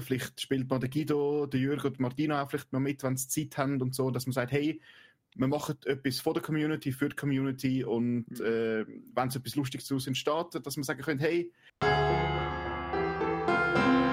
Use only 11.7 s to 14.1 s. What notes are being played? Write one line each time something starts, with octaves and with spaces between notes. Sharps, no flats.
D2 G#4
F3
F2
F2
E3 G4
E3 A4
C#2 F4
C#2 C4